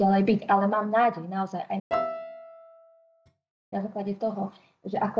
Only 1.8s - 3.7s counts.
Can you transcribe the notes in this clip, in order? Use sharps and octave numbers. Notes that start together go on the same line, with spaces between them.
E5 F5 E6